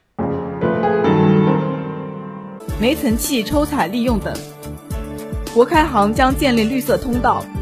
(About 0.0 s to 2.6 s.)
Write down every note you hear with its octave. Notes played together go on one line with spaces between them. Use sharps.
F2 C#3 F3
A#2 F3 A3 B4
G#4
G2 D#3 F#3 A4
C4 A#4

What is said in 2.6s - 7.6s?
煤层气抽采利用等。国开行将建立绿色通道。